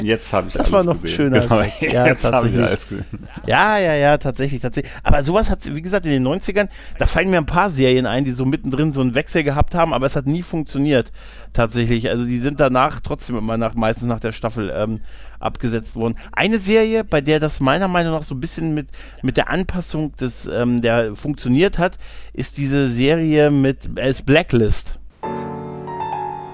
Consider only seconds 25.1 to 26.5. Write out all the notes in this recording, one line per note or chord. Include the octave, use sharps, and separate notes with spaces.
F#2 D3 F#3 A#3 A5
A#5
A5
G#5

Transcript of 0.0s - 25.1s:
Jetzt habe ich Das alles war noch ein gesehen. schöner Genau. Ja, jetzt habe ich alles gesehen. Ja, ja, ja, tatsächlich, tatsächlich. Aber sowas hat, wie gesagt, in den 90ern, da fallen mir ein paar Serien ein, die so mittendrin so einen Wechsel gehabt haben, aber es hat nie funktioniert, tatsächlich. Also die sind danach trotzdem immer nach, meistens nach der Staffel ähm, abgesetzt worden. Eine Serie, bei der das meiner Meinung nach so ein bisschen mit, mit der Anpassung des, ähm, der funktioniert hat, ist diese Serie mit, äh, ist Blacklist.